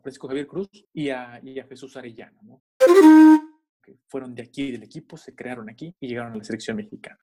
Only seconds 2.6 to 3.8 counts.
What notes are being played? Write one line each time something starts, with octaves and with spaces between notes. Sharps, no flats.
C5
F4
G4
D#4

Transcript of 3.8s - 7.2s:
que fueron de aquí del equipo, se crearon aquí y llegaron a la selección mexicana.